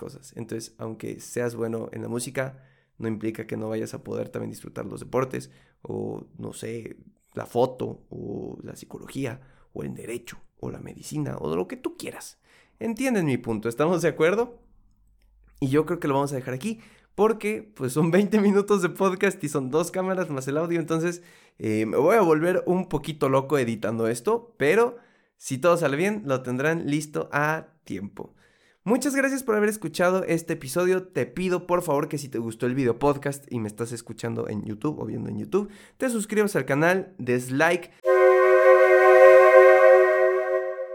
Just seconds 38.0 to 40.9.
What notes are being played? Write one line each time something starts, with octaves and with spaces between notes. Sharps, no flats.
F#4 C5 D#5